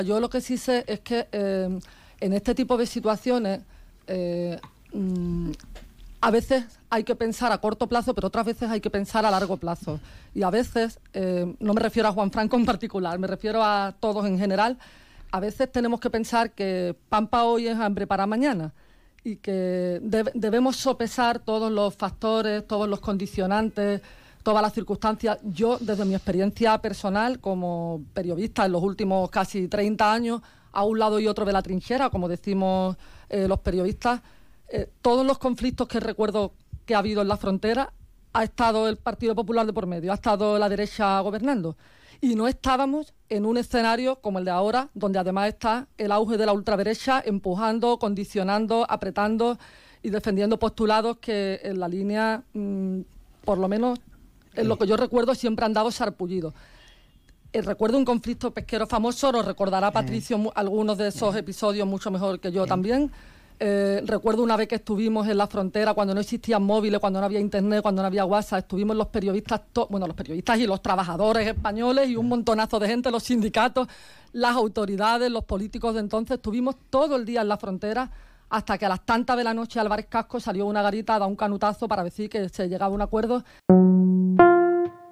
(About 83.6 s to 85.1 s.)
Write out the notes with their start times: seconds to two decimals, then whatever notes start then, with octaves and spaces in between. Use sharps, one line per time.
83.70 F#3
84.39 F4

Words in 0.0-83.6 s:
Yo lo que sí sé es que eh, en este tipo de situaciones mm, a veces hay que pensar a corto plazo, pero otras veces hay que pensar a largo plazo. Y a veces, eh, no me refiero a Juan Franco en particular, me refiero a todos en general, a veces tenemos que pensar que pan para hoy es hambre para mañana y que deb- debemos sopesar todos los factores, todos los condicionantes, todas las circunstancias. Yo, desde mi experiencia personal como periodista en los últimos casi 30 años, a un lado y otro de la trinchera, como decimos eh, los periodistas, eh, todos los conflictos que recuerdo que ha habido en la frontera, ha estado el Partido Popular de por medio, ha estado la derecha gobernando. Y no estábamos en un escenario como el de ahora, donde además está el auge de la ultraderecha empujando, condicionando, apretando y defendiendo postulados que en la línea, mm, por lo menos en lo que yo recuerdo, siempre han dado sarpullido. Eh, recuerdo un conflicto pesquero famoso, lo recordará Patricio mu- algunos de esos episodios mucho mejor que yo también. Eh, recuerdo una vez que estuvimos en la frontera cuando no existían móviles, cuando no había internet, cuando no había WhatsApp, estuvimos los periodistas, bueno, los periodistas y los trabajadores españoles y un montonazo de gente, los sindicatos, las autoridades, los políticos de entonces, estuvimos todo el día en la frontera hasta que a las tantas de la noche Álvarez Casco salió una garita a dar un canutazo para decir que se llegaba a un acuerdo